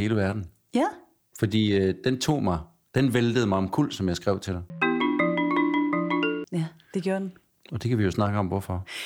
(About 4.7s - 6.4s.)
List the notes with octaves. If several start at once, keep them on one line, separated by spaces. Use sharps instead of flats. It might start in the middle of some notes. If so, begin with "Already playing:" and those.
Already playing: E3
B3 E4 G4
D4 F4
F3 E4
D4
F4
D4 E4
D4
F3 E4
D4 F4
A4